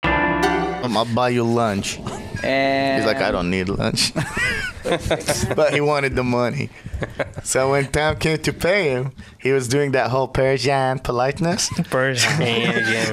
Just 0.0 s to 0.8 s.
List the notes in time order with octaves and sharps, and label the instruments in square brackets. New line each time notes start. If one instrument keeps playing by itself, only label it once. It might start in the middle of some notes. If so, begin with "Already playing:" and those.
[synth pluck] C2 [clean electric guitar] E3 F3 D4
[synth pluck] G4 F#5 F#6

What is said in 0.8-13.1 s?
him I'll buy you lunch. He's like, I don't need lunch. but he wanted the money. So when time came to pay him, he was doing that whole Persian politeness. Persian.